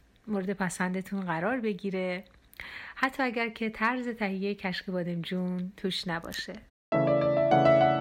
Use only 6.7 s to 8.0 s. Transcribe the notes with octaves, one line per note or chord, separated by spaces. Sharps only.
C#3 E3 A3 E5
D5
D5
E5
C#3 E3 A3 F#5
E5
F#5